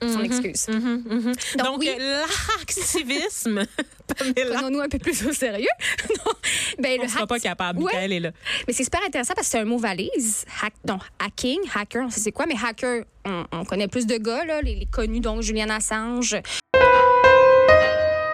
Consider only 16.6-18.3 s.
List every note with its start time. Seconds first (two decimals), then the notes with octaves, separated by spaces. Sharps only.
16.74 C5
16.81 B4
17.24 C5
17.68 D#5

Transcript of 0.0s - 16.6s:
Son excuse. Donc, Donc, oui. euh, l'activisme, Prenons-nous un peu plus au sérieux. non. Ben, on le sera pas capable. Ouais. Est là. Mais c'est super intéressant parce que c'est un mot valise. Hack, donc, hacking, hacker, on sait c'est quoi, mais hacker, on, on connaît plus de gars, là, les, les connus, donc Julian Assange,